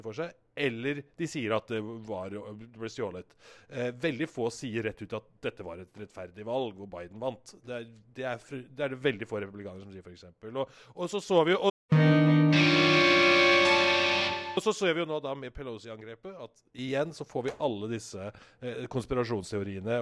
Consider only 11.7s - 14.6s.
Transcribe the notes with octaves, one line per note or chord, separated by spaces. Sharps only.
D#3 B3 D4 D#4
F#2 G3 F4 C#5 D5
A5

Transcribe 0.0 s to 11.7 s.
for seg, eller de sier at det var, ble stjålet. Eh, veldig få sier rett ut at dette var et rettferdig valg, og Biden vant. Det er det, er, det, er det veldig få republikanere som sier, f.eks. Og, og så så vi,